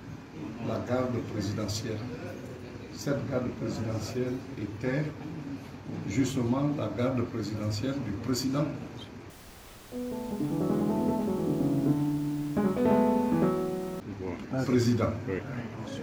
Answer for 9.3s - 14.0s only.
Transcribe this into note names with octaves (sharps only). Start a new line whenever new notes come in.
B3
A3
G#3
D3
E3
F#3
G#3
G#3
A3
B3
A3
G#3
F#3
E3
D3
C#3
D3
G#3
F#3
B3
A3
G#3
E3
F#3